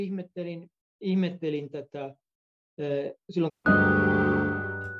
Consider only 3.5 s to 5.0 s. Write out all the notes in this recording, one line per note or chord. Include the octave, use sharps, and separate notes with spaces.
D2 G2 F#3 G#3 G4 D#5 D#6 F#6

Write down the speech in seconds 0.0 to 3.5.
ihmettelin, ihmettelin tätä silloin,